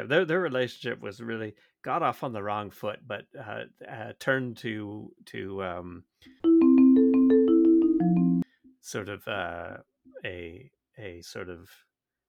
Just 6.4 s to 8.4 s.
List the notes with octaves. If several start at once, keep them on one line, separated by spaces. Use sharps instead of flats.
E4
C4
C4
A4
C4
A4
E4
E4
D#4
F3
C4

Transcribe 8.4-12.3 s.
sort of uh, a a sort of